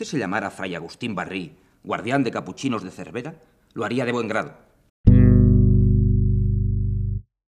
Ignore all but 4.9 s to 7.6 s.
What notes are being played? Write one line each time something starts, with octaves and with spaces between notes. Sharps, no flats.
G1 G2 B2